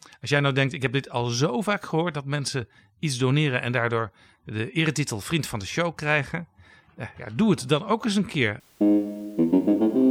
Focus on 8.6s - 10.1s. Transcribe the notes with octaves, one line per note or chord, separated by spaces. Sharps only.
G#2
E2
F#2
G#2
A2
C3